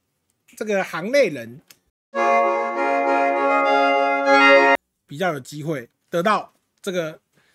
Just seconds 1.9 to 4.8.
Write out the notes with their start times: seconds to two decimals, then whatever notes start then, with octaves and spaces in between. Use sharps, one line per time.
2.15 A#3 F4 G#4 C#5
2.45 A#3 F4 G#4
2.75 C#4 F4 G#4 A#4
3.05 C#4 F4 G#4 A#4
3.35 C#4 G#4 C#5
3.50 D#5
3.64 C#4 G#4 F5
3.95 C#4 G#4
4.25 C#4 G#4 G#5
4.33 C#6
4.40 A#5
4.54 C#4 F4 G#4